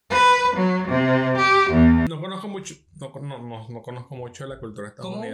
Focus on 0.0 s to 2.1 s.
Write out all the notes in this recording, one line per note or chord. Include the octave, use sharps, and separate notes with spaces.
B4
F#3
C3
G4
E2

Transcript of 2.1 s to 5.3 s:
no conozco mucho, no, no, no, no conozco mucho de la cultura de Estados ¿Cómo.